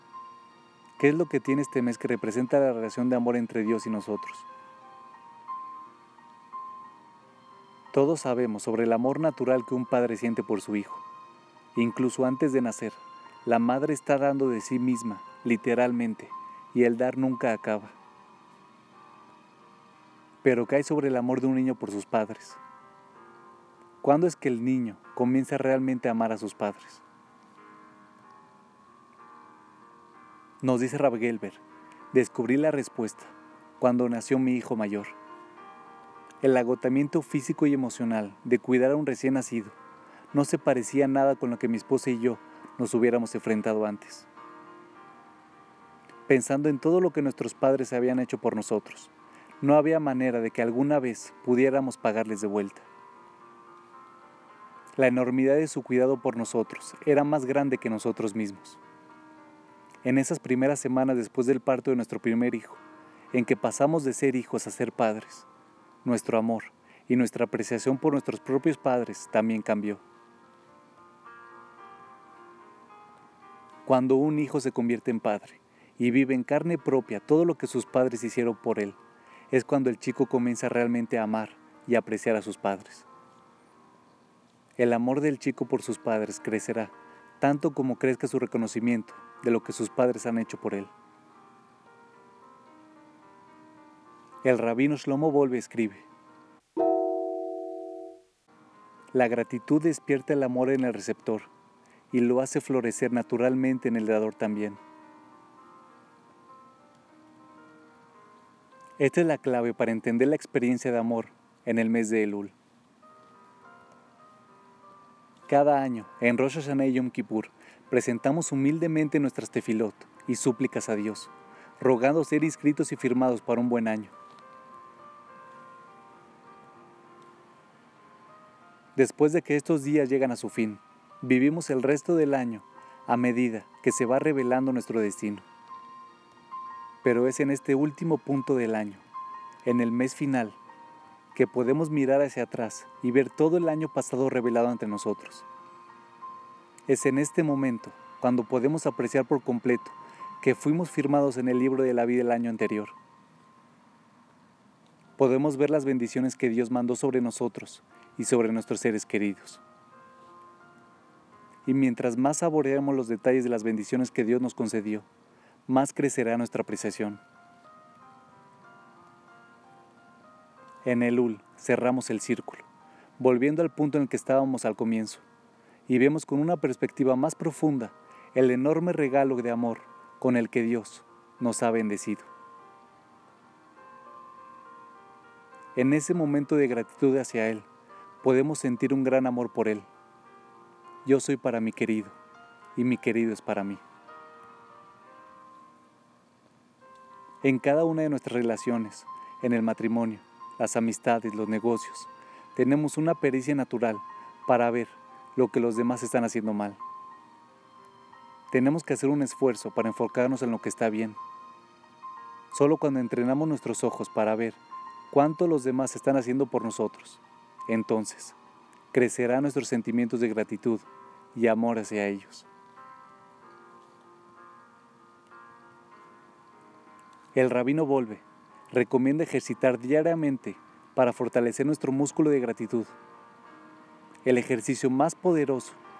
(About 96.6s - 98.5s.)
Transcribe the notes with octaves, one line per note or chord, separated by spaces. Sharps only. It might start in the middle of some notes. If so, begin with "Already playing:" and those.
E4 F#4 A#4 E5 F#5